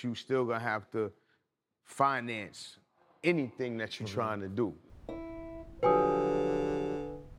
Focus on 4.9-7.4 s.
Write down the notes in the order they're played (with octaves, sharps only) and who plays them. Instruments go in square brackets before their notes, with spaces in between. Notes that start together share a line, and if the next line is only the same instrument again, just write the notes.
[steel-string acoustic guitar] E4
[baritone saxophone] D3 [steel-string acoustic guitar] F3 F#3 G4 [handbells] B4 G#5 D#6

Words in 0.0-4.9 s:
you still gonna have to finance anything that you're mm-hmm. trying to do.